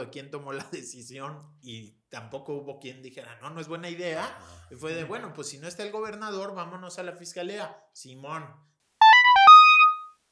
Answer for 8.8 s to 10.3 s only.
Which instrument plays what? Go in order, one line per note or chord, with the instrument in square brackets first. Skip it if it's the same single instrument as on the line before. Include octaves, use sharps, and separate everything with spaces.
[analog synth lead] A5
B5
B5
G5
D#6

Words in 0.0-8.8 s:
de quién tomó la decisión y tampoco hubo quien dijera, no, no es buena idea. Ajá. Y fue de, bueno, pues si no está el gobernador, vámonos a la fiscalía. Simón,